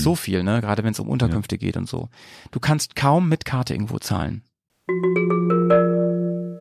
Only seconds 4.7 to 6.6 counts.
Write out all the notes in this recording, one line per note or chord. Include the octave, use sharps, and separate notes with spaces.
F3 F#4
F#4
G#4
G#4
A#4
A#4 D5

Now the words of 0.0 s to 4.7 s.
so viel, ne? Gerade wenn es um Unterkünfte ja. geht und so. Du kannst kaum mit Karte irgendwo zahlen.